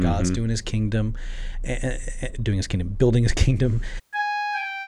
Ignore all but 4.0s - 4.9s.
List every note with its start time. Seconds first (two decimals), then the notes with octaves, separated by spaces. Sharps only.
4.13 G#5
4.54 G5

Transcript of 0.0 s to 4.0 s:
Mm-hmm. God's doing his kingdom, doing his kingdom, building his kingdom.